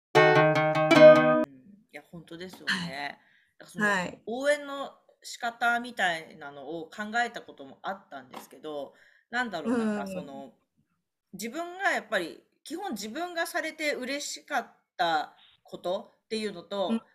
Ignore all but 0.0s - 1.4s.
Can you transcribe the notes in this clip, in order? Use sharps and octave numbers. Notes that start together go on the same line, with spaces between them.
D#3 F#4 A4
D#3
D#3
D#3
E4
D#3 B3 D#4
D#3